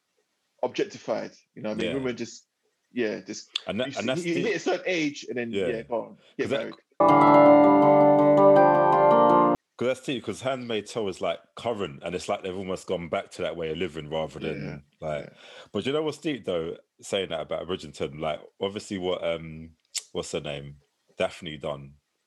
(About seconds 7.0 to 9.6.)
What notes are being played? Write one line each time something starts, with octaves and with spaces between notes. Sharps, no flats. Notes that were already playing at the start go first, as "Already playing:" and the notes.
Already playing: A2 E3 G3 D4
D3 F5
E5
D4
F5
D3
G3
D3
D4
D3
G3
F3 G5
D4
F4
A#3
F3